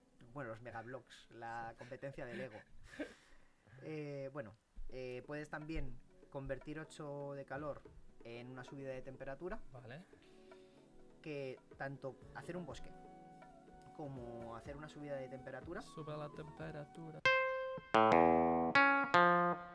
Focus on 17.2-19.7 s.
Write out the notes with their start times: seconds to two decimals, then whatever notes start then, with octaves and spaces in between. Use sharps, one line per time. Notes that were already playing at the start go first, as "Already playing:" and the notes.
17.25 C5
17.94 A2
18.12 E2
18.75 C#4
19.14 F3